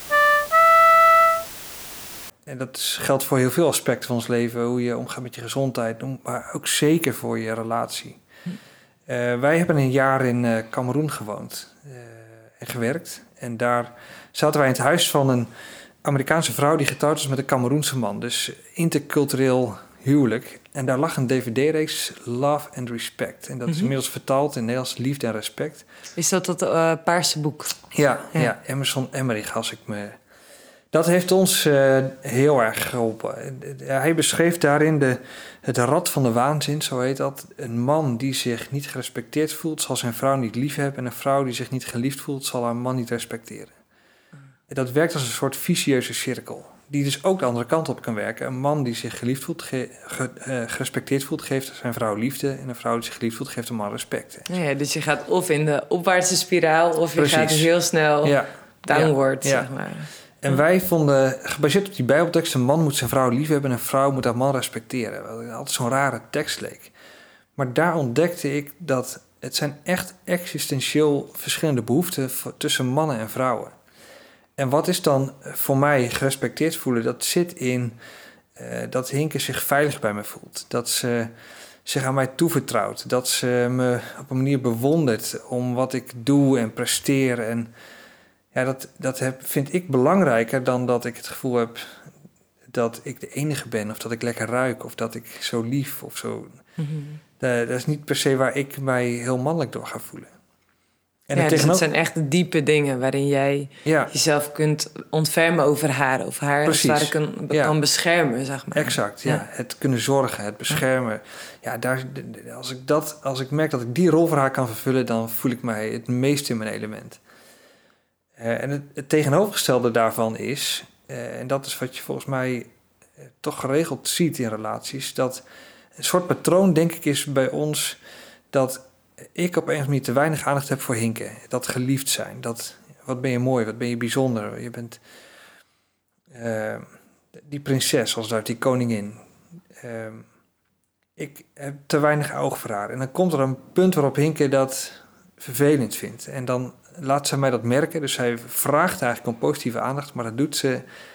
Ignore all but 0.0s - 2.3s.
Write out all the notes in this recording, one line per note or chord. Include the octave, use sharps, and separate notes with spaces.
D5
E5